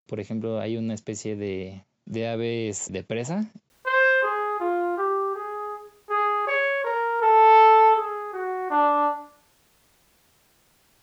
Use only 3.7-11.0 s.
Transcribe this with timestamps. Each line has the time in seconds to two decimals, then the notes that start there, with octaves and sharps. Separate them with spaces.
3.86 C5
4.23 G#4
4.60 F4
4.98 G4
5.36 G#4
6.10 G#4
6.47 C#5
6.85 A#4
7.22 A4
7.96 G#4
8.33 F#4
8.70 D4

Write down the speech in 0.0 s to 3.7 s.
Por ejemplo, hay una especie de, de aves de presa